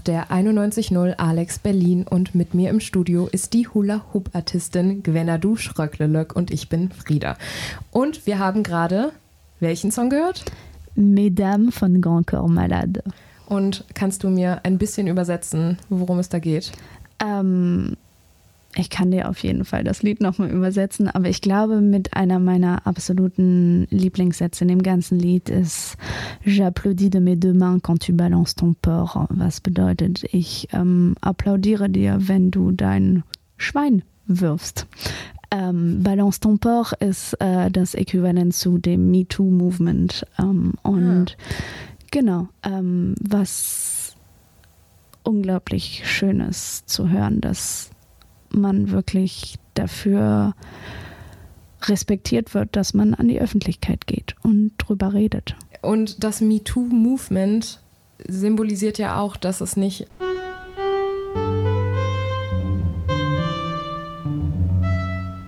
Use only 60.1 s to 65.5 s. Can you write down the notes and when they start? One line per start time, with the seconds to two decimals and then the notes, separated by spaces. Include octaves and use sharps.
60.21 F#4
60.77 G4
61.35 G2 A4
61.65 B4
61.94 C5
62.52 F#2
62.60 G2
62.70 F#2
62.80 E2
63.09 D3 C5
63.38 E3 D5
64.25 D3
64.40 E2
64.55 F#2
64.69 F#2
64.83 E5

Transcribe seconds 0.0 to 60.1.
der 91.0 Alex Berlin und mit mir im Studio ist die Hula-Hoop-Artistin Gwenadu Schröcklelöck und ich bin Frieda. Und wir haben gerade welchen Song gehört? Mesdames von Grand Corps Malade. Und kannst du mir ein bisschen übersetzen, worum es da geht? Ähm, ich kann dir auf jeden Fall das Lied nochmal übersetzen, aber ich glaube, mit einer meiner absoluten Lieblingssätze in dem ganzen Lied ist J'applaudis de mes deux mains quand tu balances ton porc. Was bedeutet, ich ähm, applaudiere dir, wenn du dein Schwein wirfst. Ähm, Balance ton porc ist äh, das Äquivalent zu dem MeToo-Movement. Ähm, und ah. genau, ähm, was unglaublich schön ist zu hören, dass man wirklich dafür respektiert wird, dass man an die Öffentlichkeit geht und drüber redet. Und das MeToo-Movement symbolisiert ja auch, dass es nicht